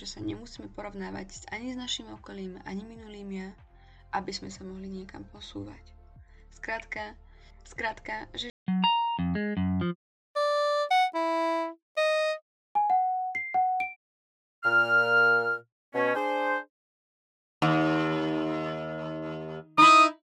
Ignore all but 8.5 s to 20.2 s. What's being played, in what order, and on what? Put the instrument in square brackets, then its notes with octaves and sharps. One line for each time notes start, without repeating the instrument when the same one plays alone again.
[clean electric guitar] F#3
A#5
F2
G#3
F#2
F3
[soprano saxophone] D5
F#5
E4
D#5
[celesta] G#5
F#5
C7
F#5
D7
[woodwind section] A#2 F6
B2 C#4
D4 G#4 C5
[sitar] D#2
[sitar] D#4 E4 [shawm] D#6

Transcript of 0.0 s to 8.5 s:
sa nemusíme porovnávať ani s našim okolím, ani minulým ja, aby sme sa mohli niekam posúvať. Skrátka, Skrátka, že